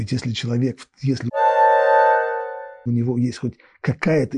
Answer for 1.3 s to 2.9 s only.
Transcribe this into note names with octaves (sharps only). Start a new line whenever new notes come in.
A#4 C5 C#5 D#5 F#5 A5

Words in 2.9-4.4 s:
у него есть хоть какая-то,